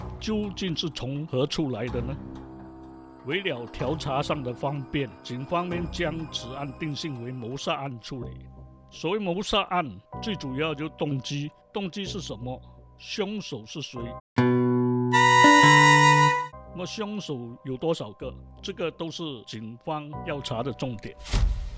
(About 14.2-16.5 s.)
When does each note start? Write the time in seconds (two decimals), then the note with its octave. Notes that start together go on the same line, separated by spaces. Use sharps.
14.38 B2
15.14 B4 A#5 B5
15.44 D4
15.63 D3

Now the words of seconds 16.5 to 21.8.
那么凶手有多少个？这个都是警方要查的重点。